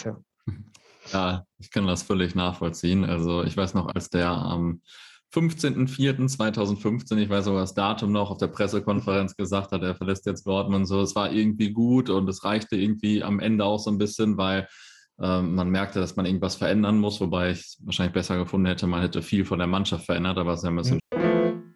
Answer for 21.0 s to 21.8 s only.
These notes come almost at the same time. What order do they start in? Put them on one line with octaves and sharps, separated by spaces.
B3 E3 F3 A3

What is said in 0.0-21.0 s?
Ja. ja, ich kann das völlig nachvollziehen. Also ich weiß noch, als der am ähm 15.04.2015, ich weiß sogar das Datum noch, auf der Pressekonferenz gesagt hat, er verlässt jetzt Dortmund so. Es war irgendwie gut und es reichte irgendwie am Ende auch so ein bisschen, weil ähm, man merkte, dass man irgendwas verändern muss, wobei ich es wahrscheinlich besser gefunden hätte, man hätte viel von der Mannschaft verändert, aber es ist ja ein bisschen mhm.